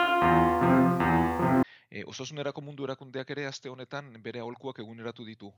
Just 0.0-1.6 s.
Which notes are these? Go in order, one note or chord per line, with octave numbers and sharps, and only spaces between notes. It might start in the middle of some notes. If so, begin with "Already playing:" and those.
Already playing: F4
E2
C3 F3
E2
C3 F3